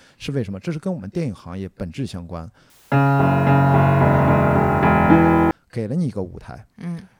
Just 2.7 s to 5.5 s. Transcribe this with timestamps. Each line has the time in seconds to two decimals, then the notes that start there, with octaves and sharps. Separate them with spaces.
2.92 C#3
3.19 F#1
3.47 C#3
3.74 F#1
4.00 E1
4.28 E1
4.55 E1
4.83 E1
5.10 E3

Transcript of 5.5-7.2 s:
给了你一个舞台，嗯